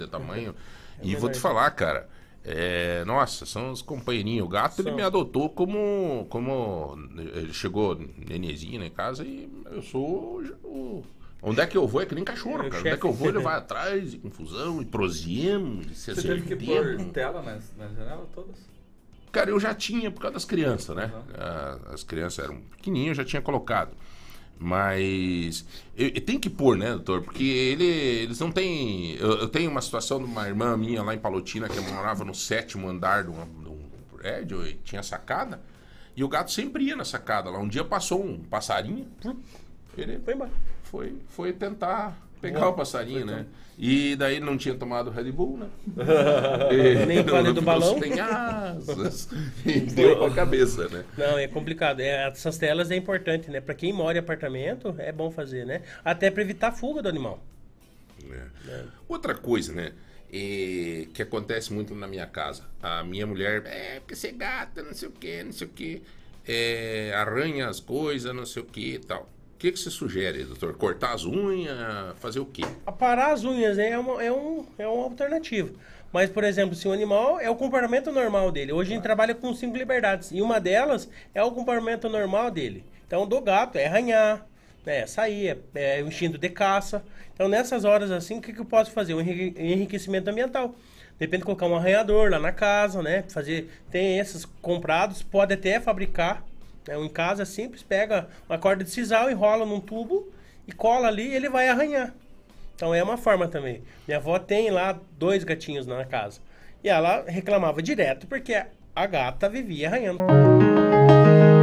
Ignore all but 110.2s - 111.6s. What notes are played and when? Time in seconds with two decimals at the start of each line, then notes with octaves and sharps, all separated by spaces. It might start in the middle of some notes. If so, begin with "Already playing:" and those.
Already playing: F#3
110.29 C#3 D#4
110.44 B2 D#3
110.60 G#3
110.76 D#4
110.92 C#3 G#4
111.09 D#4
111.24 D#3 G#3
111.41 G#3